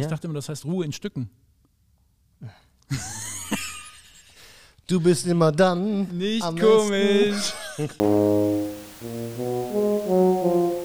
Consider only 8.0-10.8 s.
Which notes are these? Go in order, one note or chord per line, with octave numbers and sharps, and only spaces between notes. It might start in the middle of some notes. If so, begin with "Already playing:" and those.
Already playing: G#2
A#2
B2
G#3
F#3
F3